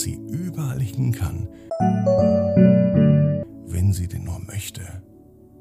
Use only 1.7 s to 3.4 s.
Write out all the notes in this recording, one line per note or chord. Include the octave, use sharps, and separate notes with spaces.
E5
A2 F#3 A3 F#5
C#5
G2 F#3 A3 D5
B2 F#3 A3
G2 D3 F#3 A3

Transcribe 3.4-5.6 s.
wenn sie denn nur möchte.